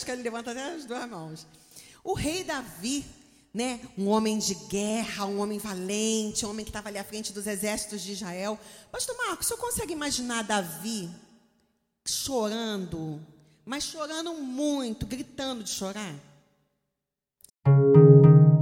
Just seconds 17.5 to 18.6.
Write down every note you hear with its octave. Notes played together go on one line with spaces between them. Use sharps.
C#3
D#3
D#3